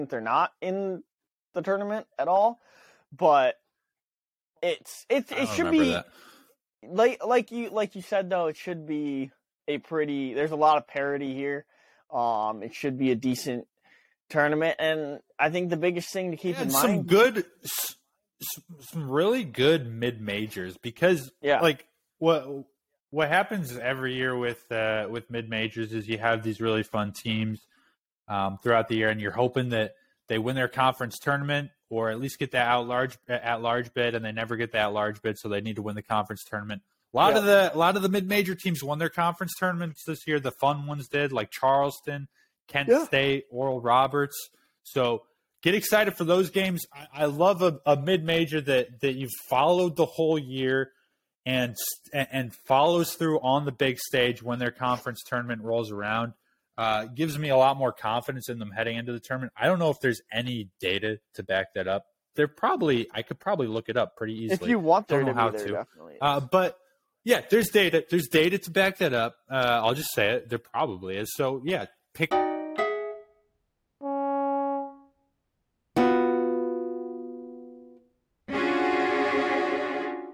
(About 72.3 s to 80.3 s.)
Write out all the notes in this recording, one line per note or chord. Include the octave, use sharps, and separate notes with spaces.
D#4 F#4 D5 G5
G#4 E5 F#5
C#4
B3 F4 F#4
C#4 D4 F4 F#4 G#4 D5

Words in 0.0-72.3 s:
that they're not in the tournament at all. But it's it's it should be that. like like you like you said though. It should be a pretty. There's a lot of parity here. Um, it should be a decent tournament, and I think the biggest thing to keep Yeah, in mind some good, some really good mid majors because Yeah. like what what happens every year with uh, with mid majors is you have these really fun teams um, throughout the year, and you're hoping that they win their conference tournament or at least get that out large at large bid, and they never get that large bid, so they need to win the conference tournament. A lot of the a lot of the mid major teams won their conference tournaments this year. The fun ones did, like Charleston, Kent Yeah. State, Oral Roberts. So get excited for those games. I, I love a, a mid major that that you've followed the whole year and and follows through on the big stage when their conference tournament rolls around. uh, gives me a lot more confidence in them heading into the tournament. I don't know if there's any data to back that up. There probably I could probably look it up pretty easily. If you want there Don't to know be how there, to. definitely. Uh, but yeah, there's data. There's data to back that up. Uh, I'll just say it. There probably is. So yeah, pick